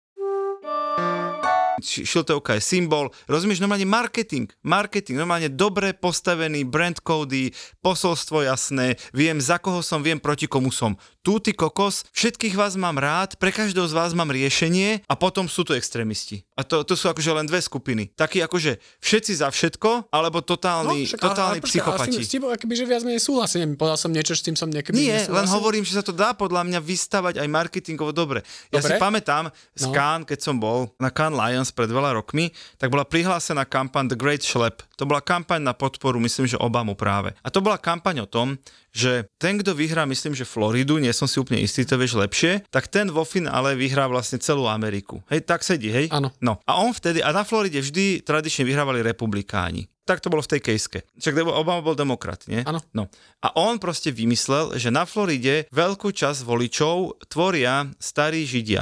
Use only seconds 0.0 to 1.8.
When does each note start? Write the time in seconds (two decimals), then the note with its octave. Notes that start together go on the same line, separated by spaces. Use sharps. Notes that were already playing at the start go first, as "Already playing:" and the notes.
0.18 G4
0.64 D4 D#5 D6
0.98 F3
1.43 E5 F#5 A5 C#6